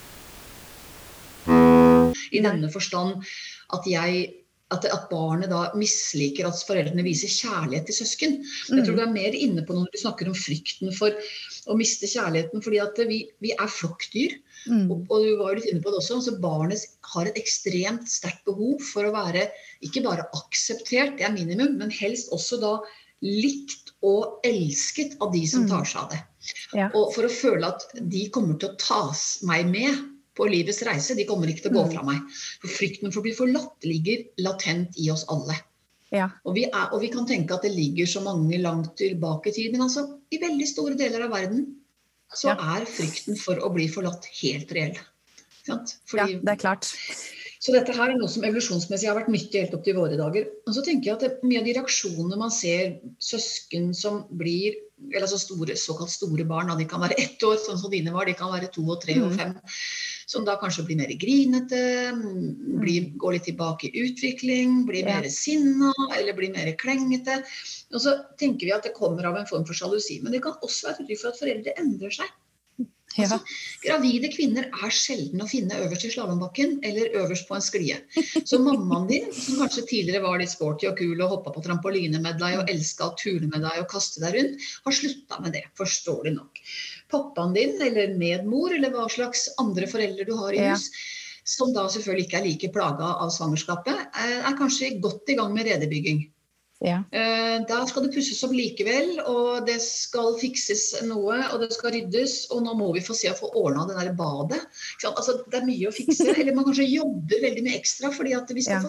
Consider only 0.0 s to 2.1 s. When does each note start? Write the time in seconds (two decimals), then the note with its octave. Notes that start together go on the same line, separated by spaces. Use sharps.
1.48 E2 B3